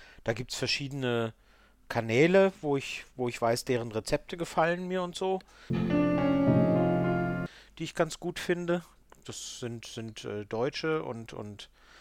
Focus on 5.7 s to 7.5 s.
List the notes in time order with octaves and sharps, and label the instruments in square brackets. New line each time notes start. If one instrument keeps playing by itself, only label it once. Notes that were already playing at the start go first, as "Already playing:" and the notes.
Already playing: [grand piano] C3 F3 A3
[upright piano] D4
C#4
[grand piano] C3 F3 A3 [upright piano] D#4
[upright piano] F4
F4